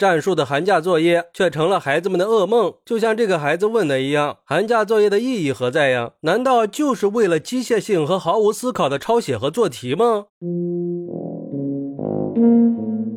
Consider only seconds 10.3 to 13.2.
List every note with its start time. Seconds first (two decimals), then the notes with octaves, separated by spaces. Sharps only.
10.42 F3
11.06 E1
11.52 C#3
11.98 G#1
12.36 A#3
12.77 A2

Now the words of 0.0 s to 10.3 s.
战术的寒假作业却成了孩子们的噩梦，就像这个孩子问的一样：寒假作业的意义何在呀？难道就是为了机械性和毫无思考的抄写和做题吗？